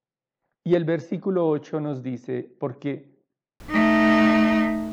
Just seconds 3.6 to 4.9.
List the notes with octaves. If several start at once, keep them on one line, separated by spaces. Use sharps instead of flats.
A3 D#4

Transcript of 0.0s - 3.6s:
Y el versículo 8 nos dice, porque